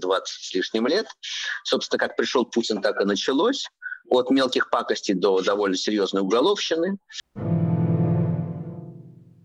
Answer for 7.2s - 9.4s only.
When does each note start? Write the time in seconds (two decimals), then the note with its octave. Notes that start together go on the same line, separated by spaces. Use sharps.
7.36 G#2 B2 D3 E3 F3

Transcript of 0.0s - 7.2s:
20 с лишним лет. Собственно, как пришел Путин, так и началось от мелких пакостей до довольно серьезной уголовщины.